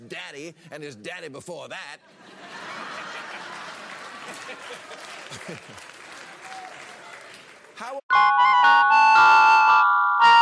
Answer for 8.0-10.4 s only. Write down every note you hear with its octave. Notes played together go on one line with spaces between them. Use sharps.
G#5 C6 C#6 F#6
B5
C6
B5
G#5 A#5 C#6 F#6
A5
B5 D6 F6
B5 D6 F6
A#5 C#6 F6 A#6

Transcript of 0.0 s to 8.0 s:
daddy and his daddy before that. How